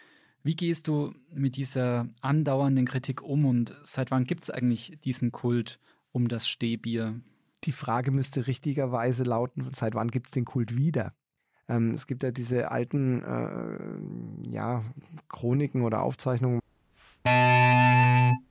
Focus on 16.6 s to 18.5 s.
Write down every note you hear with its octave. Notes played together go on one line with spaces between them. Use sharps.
B2 D#5 A5